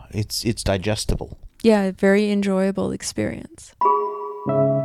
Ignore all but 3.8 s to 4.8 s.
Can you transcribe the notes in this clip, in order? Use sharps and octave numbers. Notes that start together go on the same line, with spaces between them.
G#4 B5
G#2 C#3 E5